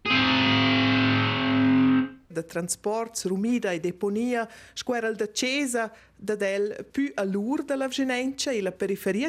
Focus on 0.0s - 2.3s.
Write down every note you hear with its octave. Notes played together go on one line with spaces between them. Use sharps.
C4 G#4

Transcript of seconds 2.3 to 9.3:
de transports, rumida e deponia, squeral de Cesa da del più a lur de la vaginencia e la periferia